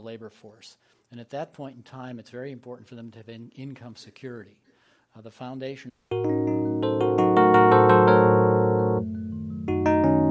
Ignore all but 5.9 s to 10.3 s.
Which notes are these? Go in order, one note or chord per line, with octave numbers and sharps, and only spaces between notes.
A2 F#4 A#4
D#4
A2 C#4
F#3 D#4
A3
A2 A4 C5
A2 F#4 A#4
F#3 D#4 F#4
A3 F#4 A#4
A2 F#4 A#4
A2 A4 C5
F#3 A4 C5
A3 A#4 C#5
A2
A2
F#3
A3
F#2
A3
D#3
F#3
F#2 D#4 F#4
A3 D#4
D#3 C#4